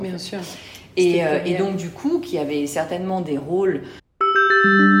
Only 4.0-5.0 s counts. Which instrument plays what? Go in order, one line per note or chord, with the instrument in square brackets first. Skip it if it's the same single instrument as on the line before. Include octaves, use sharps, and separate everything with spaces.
[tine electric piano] G4 [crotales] E6
[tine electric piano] G4 [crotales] G6
[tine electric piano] G4 [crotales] A6
[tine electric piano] G3
D4